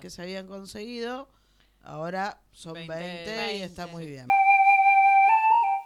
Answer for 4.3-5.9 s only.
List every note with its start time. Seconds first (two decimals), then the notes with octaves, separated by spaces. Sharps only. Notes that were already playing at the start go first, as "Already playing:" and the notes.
Already playing: G5
5.29 A5
5.51 A#5
5.63 G5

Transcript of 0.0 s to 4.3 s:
que se habían conseguido, ahora son 20, y está muy bien.